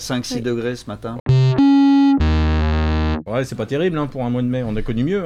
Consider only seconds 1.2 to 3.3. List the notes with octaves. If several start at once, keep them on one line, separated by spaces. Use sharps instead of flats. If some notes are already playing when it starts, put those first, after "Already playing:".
C3
C#4
D#2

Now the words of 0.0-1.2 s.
5-6 degrés ce matin.